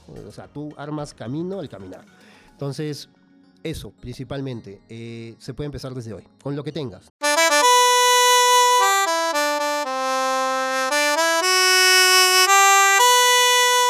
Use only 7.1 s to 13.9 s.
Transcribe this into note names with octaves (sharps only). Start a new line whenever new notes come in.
D4
E4
D4
B4
G4
E4
D4
D4
C4
D4
E4
F#4
G4
B4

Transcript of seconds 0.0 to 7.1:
O sea, tú armas camino al caminar. Entonces, eso, principalmente, eh, se puede empezar desde hoy, con lo que tengas.